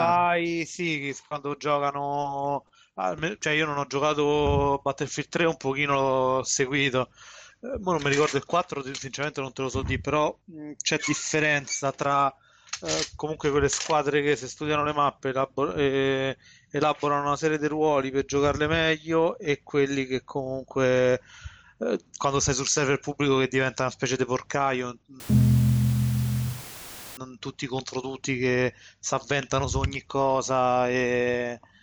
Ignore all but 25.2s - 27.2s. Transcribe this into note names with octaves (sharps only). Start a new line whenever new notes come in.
D#2 B2 G#3